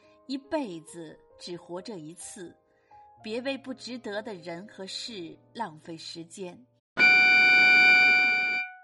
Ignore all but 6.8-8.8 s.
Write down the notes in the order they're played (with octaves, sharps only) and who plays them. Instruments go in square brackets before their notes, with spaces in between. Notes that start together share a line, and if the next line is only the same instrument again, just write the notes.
[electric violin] F#5 D7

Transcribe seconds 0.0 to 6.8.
一辈子只活这一次，别为不值得的人和事浪费时间、